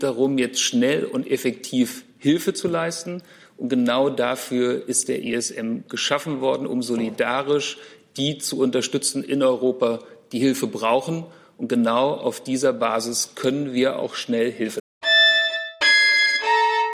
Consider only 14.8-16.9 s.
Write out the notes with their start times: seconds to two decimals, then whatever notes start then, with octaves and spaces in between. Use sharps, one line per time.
15.03 E5 A6
15.81 G#6 C7
16.41 A4 A#5